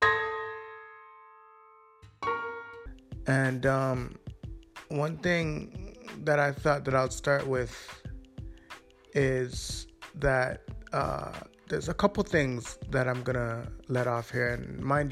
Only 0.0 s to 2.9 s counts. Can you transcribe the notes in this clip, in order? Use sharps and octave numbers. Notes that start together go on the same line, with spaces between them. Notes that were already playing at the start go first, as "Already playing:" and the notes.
A4 C6 D#6 G#6 A#6
A#4 C#6